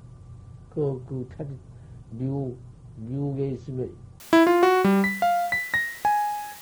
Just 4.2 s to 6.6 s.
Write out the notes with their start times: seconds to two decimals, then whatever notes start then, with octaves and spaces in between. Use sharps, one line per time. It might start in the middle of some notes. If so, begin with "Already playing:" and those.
4.33 E4
4.47 F4
4.63 F#4
4.84 G3
5.04 B6
5.22 F5
5.52 B6
5.74 A#6
6.05 G#5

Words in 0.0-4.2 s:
그, 그, 미국, 미국에 있으면